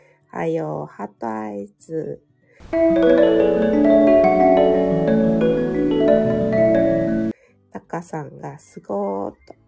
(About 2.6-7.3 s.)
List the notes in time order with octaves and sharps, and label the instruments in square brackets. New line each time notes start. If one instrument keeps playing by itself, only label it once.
[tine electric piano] E4 [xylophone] E5
[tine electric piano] F#3
[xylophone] C#5
B4
[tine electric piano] B3 [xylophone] C#5
[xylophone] D5
[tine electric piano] A4
[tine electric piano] G#4 [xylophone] C#5
[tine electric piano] A3
[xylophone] C#5
[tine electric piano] D4
[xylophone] E5
[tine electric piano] C#5
[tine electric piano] F#4 [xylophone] E5
[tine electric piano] F#3 [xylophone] F#5
[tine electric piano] C#4 [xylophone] E5
[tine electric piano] A4 [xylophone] D5
[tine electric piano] C#4
E3
[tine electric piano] A3 [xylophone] C#5
[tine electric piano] E3
[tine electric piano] F#4 [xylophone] B4
[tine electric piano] B3
D4
A4
[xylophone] E5
[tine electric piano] A3 [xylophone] D5
[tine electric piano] B2
[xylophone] D5
[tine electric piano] F#3
[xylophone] E5
[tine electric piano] E4
[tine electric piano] C#4 [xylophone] C#5
[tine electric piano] E3
A3